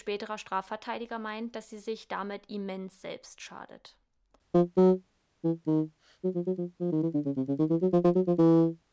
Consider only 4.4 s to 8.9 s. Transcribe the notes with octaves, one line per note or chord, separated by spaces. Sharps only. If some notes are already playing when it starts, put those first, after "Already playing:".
F3
F#3
E3
D#3
F#3
F3
F#3
F3
F3
D#3
E3
D3
C#3
C3
C#3
D#3
E3
F#3
F3
F3
F#3
F3
E3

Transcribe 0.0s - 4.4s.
späterer Strafverteidiger meint, dass sie sich damit immens selbst schadet.